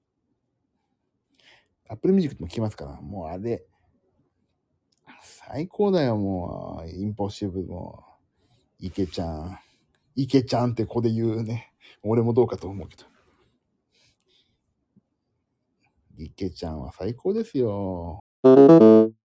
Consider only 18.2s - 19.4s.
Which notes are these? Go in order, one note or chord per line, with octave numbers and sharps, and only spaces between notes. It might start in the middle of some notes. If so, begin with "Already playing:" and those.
C3
C#3
E3
A2